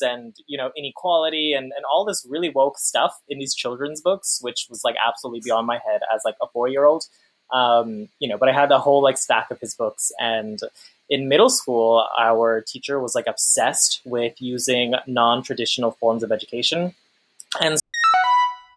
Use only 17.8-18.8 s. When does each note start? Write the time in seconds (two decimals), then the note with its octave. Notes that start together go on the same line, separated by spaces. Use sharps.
17.94 A#6
18.04 E6
18.14 F#5
18.24 B5